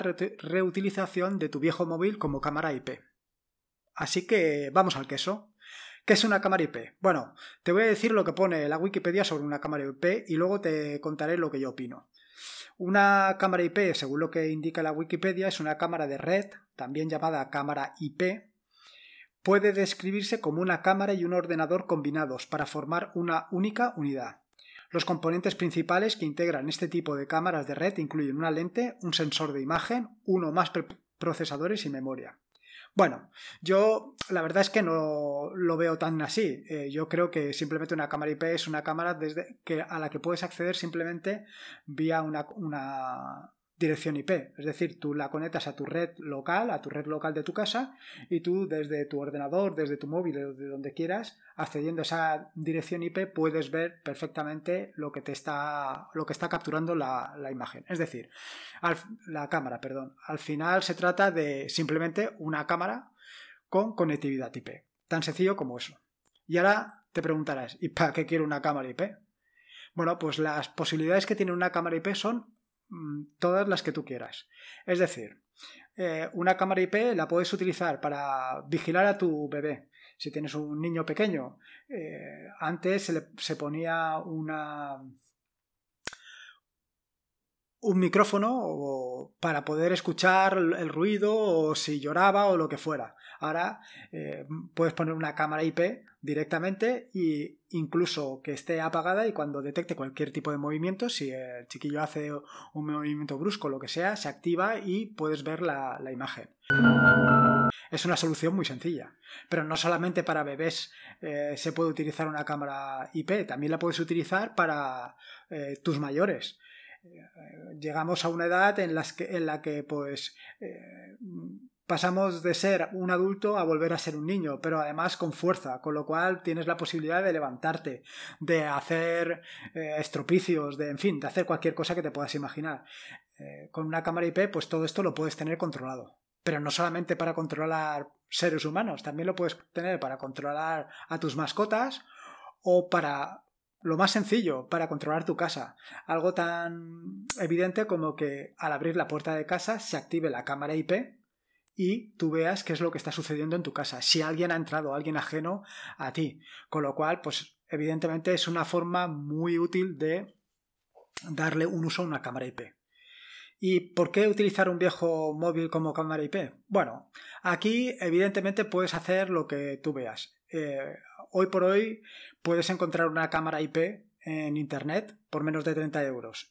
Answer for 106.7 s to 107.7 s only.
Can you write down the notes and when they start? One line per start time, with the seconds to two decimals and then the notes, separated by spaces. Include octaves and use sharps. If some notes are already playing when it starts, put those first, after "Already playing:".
Already playing: C#3 F#6
106.79 A#3
106.84 F6
106.95 A#3
107.05 F6
107.11 C#3
107.27 C#3 E6
107.44 C#3 E6